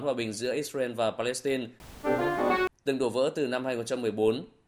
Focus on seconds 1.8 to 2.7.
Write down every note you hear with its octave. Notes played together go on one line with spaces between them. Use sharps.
B2 C4 D4 G4 A4
D3 F4
G#3 B3 C4 D4 D#4 F#4
F#4